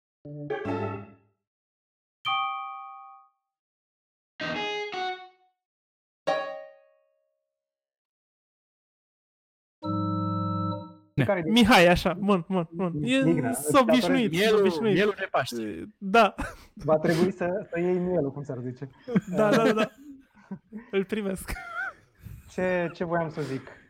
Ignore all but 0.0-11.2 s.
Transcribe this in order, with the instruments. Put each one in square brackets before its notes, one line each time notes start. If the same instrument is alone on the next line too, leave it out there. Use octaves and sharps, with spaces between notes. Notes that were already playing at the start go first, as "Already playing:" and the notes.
[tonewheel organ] D3
[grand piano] G4 [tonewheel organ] G#4 C#5 G5
[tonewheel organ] G#2 G3 E5 [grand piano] C#4 F4 A4
[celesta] G5 C#6 D#6 D7 G7
[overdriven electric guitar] E2 D#4
G#4
F#4
[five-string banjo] C#5 D#5 G5
[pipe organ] G#2 F3 G3 D#4 E6